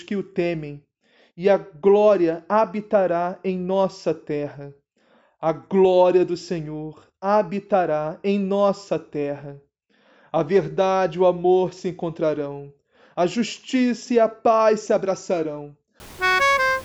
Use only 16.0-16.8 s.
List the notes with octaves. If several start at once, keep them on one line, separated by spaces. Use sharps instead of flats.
F#4
C#5
C5